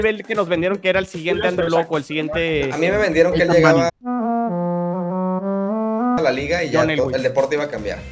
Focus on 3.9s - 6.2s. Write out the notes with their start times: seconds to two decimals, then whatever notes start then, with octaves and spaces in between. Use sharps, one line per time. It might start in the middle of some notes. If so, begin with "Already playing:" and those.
4.04 B3
4.20 A3
4.26 A#3
4.50 F3
4.95 F#3
5.03 F3
5.11 F#3
5.40 G3
5.71 A3
6.01 B3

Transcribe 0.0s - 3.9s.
nivel que nos vendieron que era el siguiente Andrew. Locke o el siguiente. A mí me vendieron que él llegaba Manning.